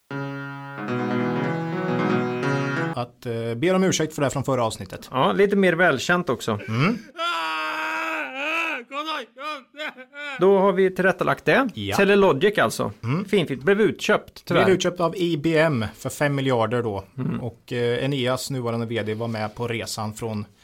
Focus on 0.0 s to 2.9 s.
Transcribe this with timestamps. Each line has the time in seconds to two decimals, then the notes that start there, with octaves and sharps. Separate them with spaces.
0.11 C#3
0.78 G#2
0.88 B2
0.99 G#2
1.11 B2
1.19 E3
1.36 C#3
1.44 E3
1.72 F#3
1.77 E3
1.88 B2
1.99 G#2
2.10 B2
2.43 C#3
2.76 E3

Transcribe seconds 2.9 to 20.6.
Så att eh, ber om ursäkt för det från förra avsnittet. Ja, lite mer välkänt också. Då har vi tillrättalagt det. Ja. Telelogic alltså. Finfint. Blev utköpt tyvärr. Blev utköpt av IBM för 5 miljarder då. Mm. Och eh, Eneas nuvarande vd var med på resan från